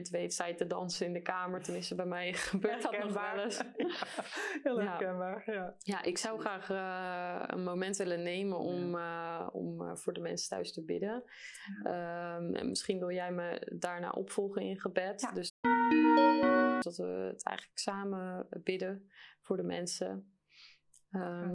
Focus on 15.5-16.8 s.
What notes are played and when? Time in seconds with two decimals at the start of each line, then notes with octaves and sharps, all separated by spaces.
15.65 B3 A#4
15.91 D#4
16.04 A#4
16.17 C#5
16.43 B3 F#4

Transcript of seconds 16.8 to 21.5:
dat we het eigenlijk samen bidden voor de mensen. Um,